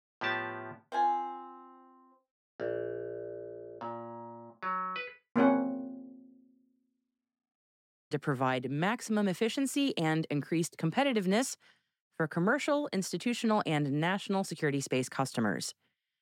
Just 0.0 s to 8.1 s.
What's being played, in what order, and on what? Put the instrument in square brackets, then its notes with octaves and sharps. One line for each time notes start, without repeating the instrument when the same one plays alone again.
[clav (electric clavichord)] A2 F3 B3 G4 A5
[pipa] C4 F4 G#5
[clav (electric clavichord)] A#1
A#2
F#3
B4
[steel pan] A#3 C4 C#4 F#5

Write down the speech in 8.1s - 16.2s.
to provide maximum efficiency and increased competitiveness for commercial, institutional, and national security space customers.